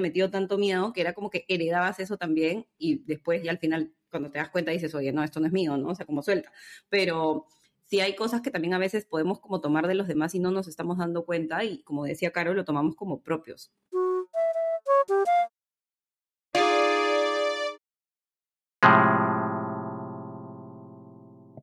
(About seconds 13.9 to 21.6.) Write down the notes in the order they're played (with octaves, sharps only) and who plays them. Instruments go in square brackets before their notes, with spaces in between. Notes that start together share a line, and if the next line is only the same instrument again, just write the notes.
[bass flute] F#4
E5
E5
C#5
G4
F5
[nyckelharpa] D#4 G#4 [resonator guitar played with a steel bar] F4 [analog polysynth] D5
[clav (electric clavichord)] A2 C3 F3 G#3